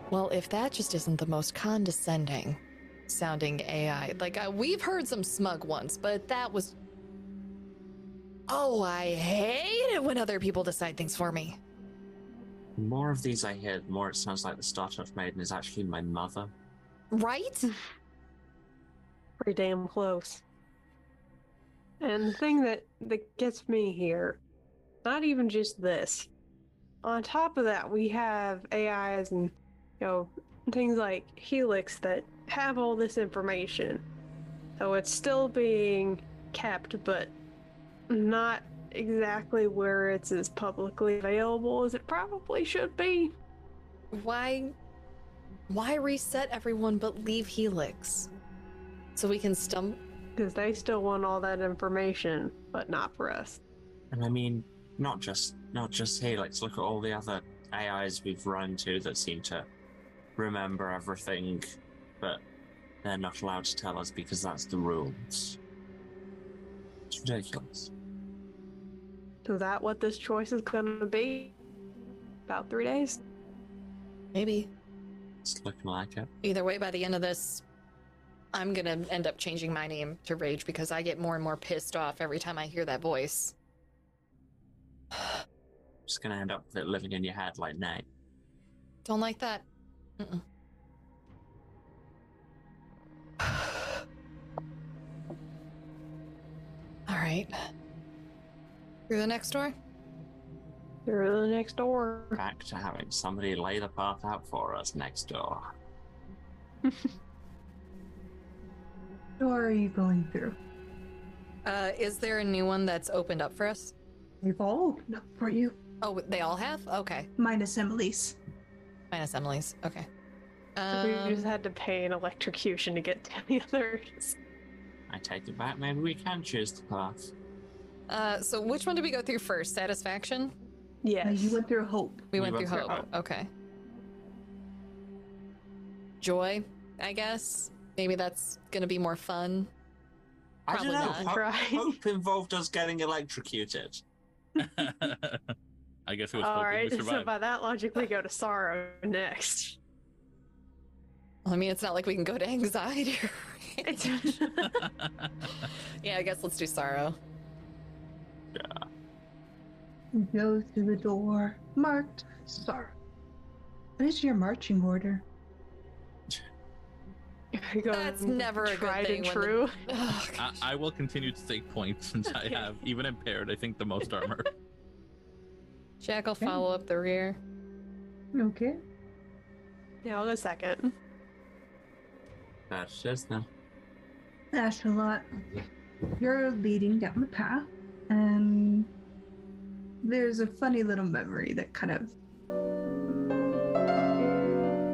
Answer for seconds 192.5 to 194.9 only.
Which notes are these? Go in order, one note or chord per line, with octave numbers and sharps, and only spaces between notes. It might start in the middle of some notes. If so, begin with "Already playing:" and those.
Already playing: F#3 B3 D4 D5
B3
C#3
C#3
C#3 C5
C#3 D5
F#3 E5
F5
C#3 E5
B3
F#3
D4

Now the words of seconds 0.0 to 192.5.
Well, if that just isn't the most condescending sounding AI, like uh, we've heard some smug ones, but that was. Oh, I hate it when other people decide things for me. The more of these I hear, the more it sounds like the Star Touched Maiden is actually my mother. Right? Pretty damn close. And the thing that, that gets me here, not even just this. On top of that, we have AIs and you know things like Helix that have all this information. So it's still being kept, but not exactly where it's as publicly available as it probably should be. Why. Why reset everyone but leave Helix? So we can stum. Because they still want all that information, but not for us. And I mean, not just not just Helix. Look at all the other AIs we've run to that seem to remember everything, but they're not allowed to tell us because that's the rules. It's ridiculous. So that what this choice is gonna be? About three days? Maybe. It's looking like it. Either way, by the end of this, I'm gonna end up changing my name to Rage because I get more and more pissed off every time I hear that voice. Just gonna end up with it living in your head like Nate. Don't like that. Mm-mm. All right. Through the next door? Through the next door. Back to having somebody lay the path out for us next door. Door are you going through? Uh, is there a new one that's opened up for us? They've all opened up for you, Oh, they all have? Okay. minus Emily's. Minus Emily's. Okay. So we Um, just had to pay an electrocution to get to the others. I take it back. Maybe we can choose the path. Uh, so which one do we go through first? Satisfaction? Yes. No, you went through hope. We, We went, went through through hope. hope. Okay. Joy, I guess. Maybe that's gonna be more fun. I don't know. not. Hope, Right. hope involved us getting electrocuted. I guess it was All hoping right. we So survived. by that logic, we go to sorrow next. Well, I mean, it's not like we can go to anxiety. Yeah, I guess let's do sorrow. You go through the door marked sorrow. What is your marching order? Go That's never a good thing and the- true. Oh, I, I will continue to take points since I have, even impaired, I think the most armor. Jack will follow up the rear. Okay. Yeah, I'll go second. That's just now. Ashelot, you're leading down the path, and there's a funny little memory that kind of